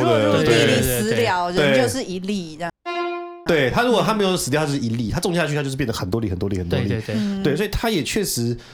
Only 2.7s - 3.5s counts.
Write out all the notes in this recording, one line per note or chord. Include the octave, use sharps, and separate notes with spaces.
F4